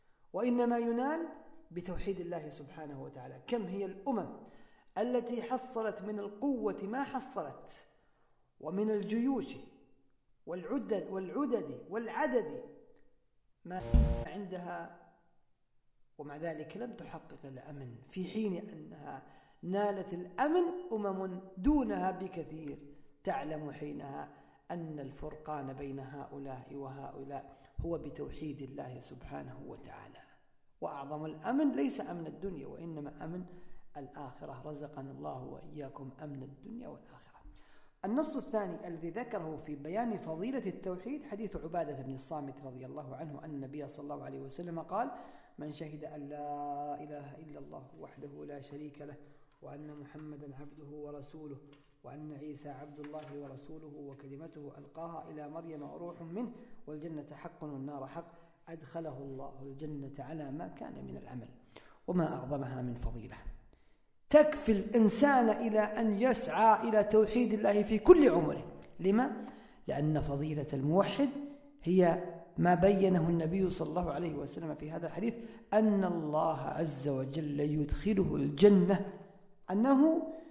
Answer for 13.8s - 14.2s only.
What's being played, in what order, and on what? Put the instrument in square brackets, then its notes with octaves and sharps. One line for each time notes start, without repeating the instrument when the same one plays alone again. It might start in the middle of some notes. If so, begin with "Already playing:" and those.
Already playing: [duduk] A#2
[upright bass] C#3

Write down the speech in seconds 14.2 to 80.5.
عندها ومع ذلك لم تحقق الأمن في حين أنها نالت الأمن أمم دونها بكثير. تعلم حينها أن الفرقان بين هؤلاء وهؤلاء هو بتوحيد الله سبحانه وتعالى. وأعظم الأمن ليس أمن الدنيا وإنما أمن الآخرة. رزقنا الله وإياكم أمن الدنيا والآخرة. النص الثاني الذي ذكره في بيان فضيلة التوحيد حديث عبادة بن الصامت رضي الله عنه أن النبي صلى الله عليه وسلم قال من شهد أن لا إله إلا الله وحده لا شريك له وأن محمدا عبده ورسوله وأن عيسى عبد الله ورسوله وكلمته ألقاها إلى مريم وروح منه والجنة حق والنار حق. أدخله الله الجنة على ما كان من العمل وما أعظمها من فضيلة. تكفي الإنسان إلى أن يسعى إلى توحيد الله في كل عمره. لما؟ لأن فضيلة الموحد هي ما بينه النبي صلى الله عليه وسلم في هذا الحديث أن الله عز وجل يدخله الجنة أنه